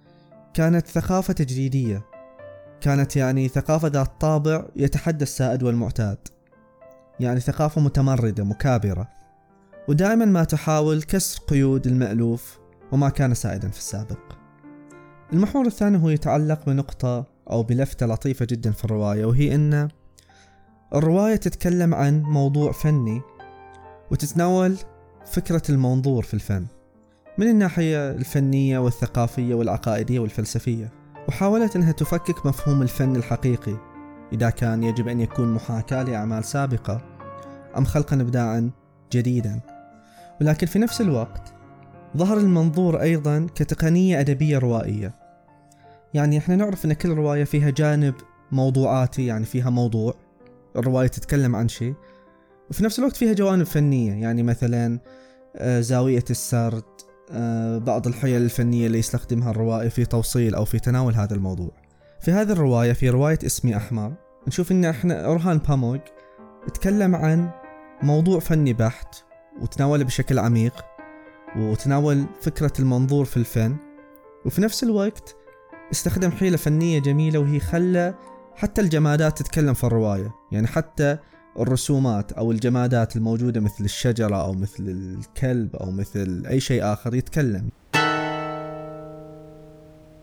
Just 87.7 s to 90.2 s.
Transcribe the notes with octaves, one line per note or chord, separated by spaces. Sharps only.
D#3 A4 E5 F#5